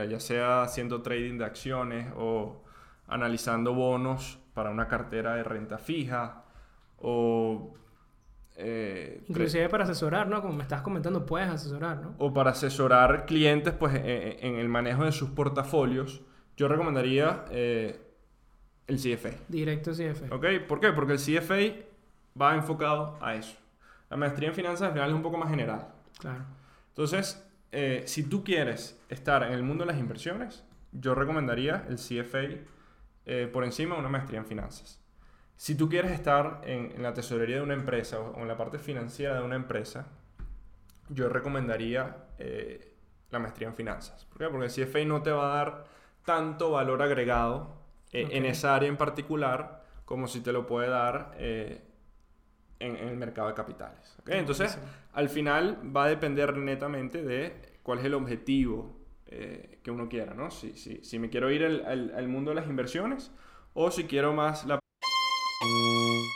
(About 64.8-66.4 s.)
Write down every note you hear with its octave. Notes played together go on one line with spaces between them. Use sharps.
C6
A#2 C#6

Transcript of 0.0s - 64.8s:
ya sea haciendo trading de acciones o analizando bonos para una cartera de renta fija o, eh, Inclusive para asesorar, ¿no? Como me estás comentando, puedes asesorar, ¿no? o para asesorar clientes pues, eh, en el manejo de sus portafolios, yo recomendaría eh, el CFA. Directo CFA. ¿Ok? ¿Por qué? Porque el CFA va enfocado a eso. La maestría en finanzas al final es un poco más general. Claro. Entonces, eh, si tú quieres estar en el mundo de las inversiones, yo recomendaría el CFA eh, por encima de una maestría en finanzas. Si tú quieres estar en, en la tesorería de una empresa o en la parte financiera de una empresa, yo recomendaría eh, la maestría en finanzas. ¿Por qué? Porque el CFA no te va a dar tanto valor agregado eh, en esa área en particular como si te lo puede dar en, en el mercado de capitales. ¿ok? Entonces, Buenísimo. al final va a depender netamente de cuál es el objetivo eh, que uno quiera, ¿no? Si, si, si me quiero ir al, al- al mundo de las inversiones o si quiero más la